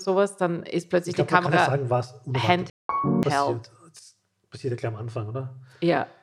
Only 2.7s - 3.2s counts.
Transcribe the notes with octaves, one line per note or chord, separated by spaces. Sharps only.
C#6
D3 F#3 A#3